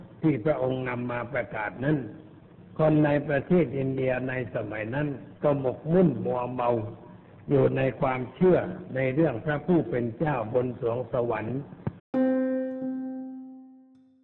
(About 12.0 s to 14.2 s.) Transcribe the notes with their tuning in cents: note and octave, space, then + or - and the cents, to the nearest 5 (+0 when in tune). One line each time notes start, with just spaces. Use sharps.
C4 -10
C4 -5